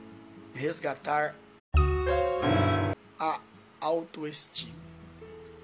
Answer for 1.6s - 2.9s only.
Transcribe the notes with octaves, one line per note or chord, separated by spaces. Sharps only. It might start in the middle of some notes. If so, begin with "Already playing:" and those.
D2 F#4 D#6
C5 C#5 F5
B1 G2 D3 D#3 E4 G#5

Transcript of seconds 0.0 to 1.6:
resgatar